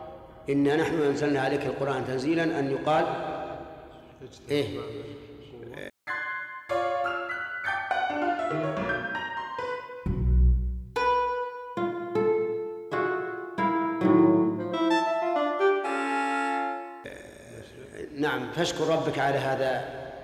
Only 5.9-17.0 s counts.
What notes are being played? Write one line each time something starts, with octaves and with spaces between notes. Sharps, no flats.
C6 F#6 G#6 A6 C7
F4 C#5 D5 F5
E6 F6 F7
F#6 B6
G5 D6 G6 A6 C#7
F#5
D4
F4
E5
D#3
C#5
B1
G6
A#5
C6
B4
B1
B4
F4
A4
F4 F#4 G#4 E5
E4 A#4 F5
A2 D#3 F#3
F3
E4
A5
E5
F4
D4
G4
C#4 F4 A4